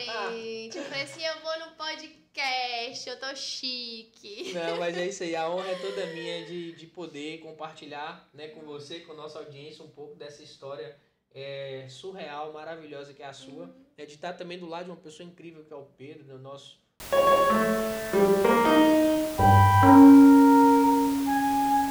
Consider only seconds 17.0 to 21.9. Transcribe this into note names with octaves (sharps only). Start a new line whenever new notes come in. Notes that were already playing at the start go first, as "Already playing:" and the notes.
C#5
C#5
A3
G3
A#3
D#4
G2 G5 B5
C#4 A#4
G#5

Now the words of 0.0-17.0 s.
gente. Eu falei assim, eu vou no podcast, eu tô chique. Não, mas é isso aí. A honra é toda minha de, de poder compartilhar né, com você, com a nossa audiência, um pouco dessa história é, surreal, maravilhosa que é a sua. É de estar também do lado de uma pessoa incrível que é o Pedro, né, nosso,